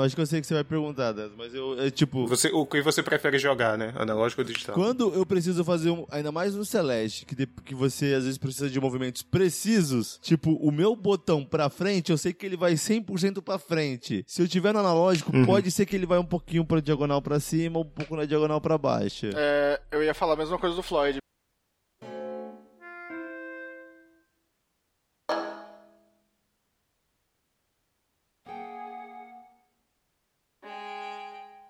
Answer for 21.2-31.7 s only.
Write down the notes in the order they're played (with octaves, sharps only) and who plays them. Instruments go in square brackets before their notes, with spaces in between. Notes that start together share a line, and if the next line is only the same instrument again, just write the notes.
[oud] A3 C#4 D4 [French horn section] F#4 C5
[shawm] F4
[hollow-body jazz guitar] E4 [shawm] C5
[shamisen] G#3 E4 D#5
[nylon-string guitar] A#3 G5 [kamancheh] G#4 [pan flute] F#5
[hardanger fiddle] G#3 G5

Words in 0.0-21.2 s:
Acho que eu sei que você vai perguntar, Dan, mas eu, é tipo. Você, o que você prefere jogar, né? Analógico ou digital? Quando eu preciso fazer um. Ainda mais no Celeste, que, de- que você às vezes precisa de movimentos precisos. Tipo, o meu botão pra frente, eu sei que ele vai 100% pra frente. Se eu tiver no analógico, pode ser que ele vai um pouquinho pra diagonal pra cima, um pouco na diagonal pra baixo. É, eu ia falar a mesma coisa do Floyd.